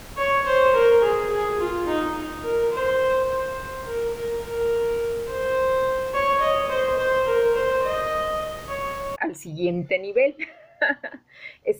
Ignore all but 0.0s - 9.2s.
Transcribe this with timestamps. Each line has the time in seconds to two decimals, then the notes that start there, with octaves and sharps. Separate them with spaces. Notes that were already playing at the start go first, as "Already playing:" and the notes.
0.17 C#5
0.46 C5
0.74 A#4
1.02 G#4
1.30 G#4
1.60 F4
1.87 D#4
2.43 A#4
2.72 C5
3.29 C5
3.86 A#4
4.14 A#4
4.42 A#4
5.27 C5
6.13 C#5
6.40 D#5
6.69 C5
6.98 C5
7.26 A#4
7.55 C5
7.82 D#5
8.68 C#5